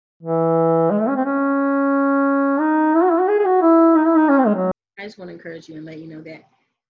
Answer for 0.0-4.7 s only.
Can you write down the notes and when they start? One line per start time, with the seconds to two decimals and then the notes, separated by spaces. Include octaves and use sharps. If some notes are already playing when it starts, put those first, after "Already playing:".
0.23 E3
0.91 G#3
1.00 A3
1.08 C#4
1.16 C4
1.25 C#4
2.61 D#4
2.95 E4
3.03 F#4
3.11 E4
3.20 F#4
3.28 G#4
3.39 G#4
3.45 F#4
3.62 E4
3.96 D#4
4.06 E4
4.17 D#4
4.29 C#4
4.38 C4
4.47 G#3
4.55 F#3